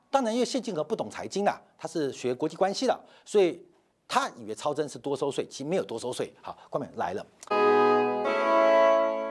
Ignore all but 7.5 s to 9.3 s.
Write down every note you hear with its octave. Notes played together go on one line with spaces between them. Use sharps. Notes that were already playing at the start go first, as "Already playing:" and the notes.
Already playing: B2 G#3 B3 D#4 G#4
A3 C#4 E4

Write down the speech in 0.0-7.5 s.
当然，因为谢金河不懂财经啊，他是学国际关系的，所以他以为超增是多收税，其实没有多收税。好，关美来了。